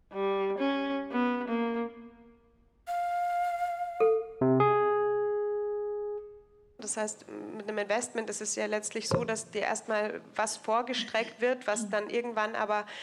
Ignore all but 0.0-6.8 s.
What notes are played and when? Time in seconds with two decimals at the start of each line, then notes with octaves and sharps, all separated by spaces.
0.13 G3
0.59 C#4
1.12 B3
1.48 A#3
2.87 F5
4.00 A4
4.41 C3
4.60 G#4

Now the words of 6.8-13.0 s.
Das heißt, mit einem Investment ist es ja letztlich so, dass dir erstmal was vorgestreckt wird, was dann irgendwann aber